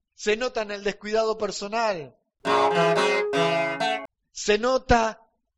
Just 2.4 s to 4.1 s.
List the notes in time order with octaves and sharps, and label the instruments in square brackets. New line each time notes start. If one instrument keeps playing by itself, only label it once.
[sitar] F#2 A#2 [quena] G#4
[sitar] E3 F3
F#3 G#3 C4
C#3 E3
[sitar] A3 [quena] F#5